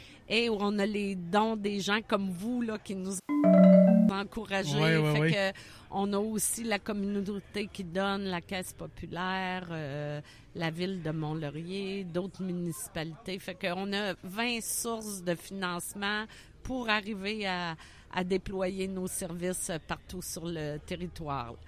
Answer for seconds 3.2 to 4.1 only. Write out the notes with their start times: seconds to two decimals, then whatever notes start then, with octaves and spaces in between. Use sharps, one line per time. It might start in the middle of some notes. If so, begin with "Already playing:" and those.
3.29 D4
3.44 F#3 E5
3.54 D5
3.58 F#3
3.64 D5
3.73 F#3 D#5
3.87 A3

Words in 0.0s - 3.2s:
Et on a les dons des gens comme vous là qui nous.